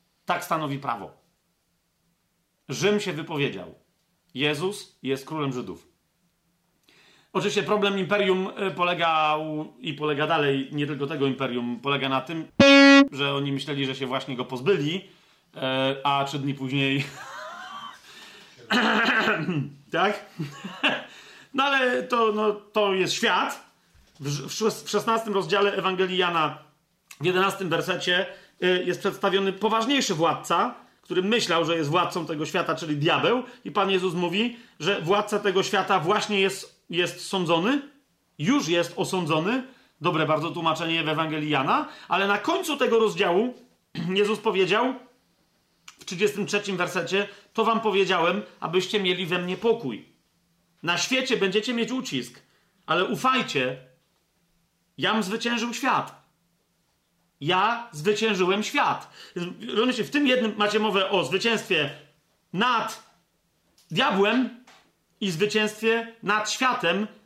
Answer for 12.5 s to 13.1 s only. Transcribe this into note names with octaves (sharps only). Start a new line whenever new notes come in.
C#4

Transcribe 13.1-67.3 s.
że oni myśleli, że się właśnie go pozbyli, e, a trzy dni później. tak? no ale to, no, to jest świat. W, w 16 rozdziale Ewangelii Jana, w 11 wersecie, e, jest przedstawiony poważniejszy władca, który myślał, że jest władcą tego świata, czyli diabeł, i Pan Jezus mówi, że władca tego świata właśnie jest, jest sądzony, już jest osądzony. Dobre bardzo tłumaczenie w Ewangelii Jana, ale na końcu tego rozdziału Jezus powiedział w 33 wersecie: To wam powiedziałem, abyście mieli we mnie pokój. Na świecie będziecie mieć ucisk, ale ufajcie, jam zwyciężył świat. Ja zwyciężyłem świat. W tym jednym macie mowę o zwycięstwie nad diabłem i zwycięstwie nad światem,